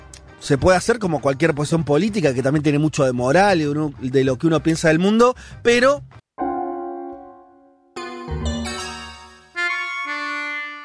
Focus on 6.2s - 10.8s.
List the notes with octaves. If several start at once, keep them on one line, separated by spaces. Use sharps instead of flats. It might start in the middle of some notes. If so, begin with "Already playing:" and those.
C#4 F4 F#5 G5 C6
B3 F4
D2 D#3
D#2 D5
F#4 F#5 E6 G6
A#5 D#6 G#6
F4
C#6
D4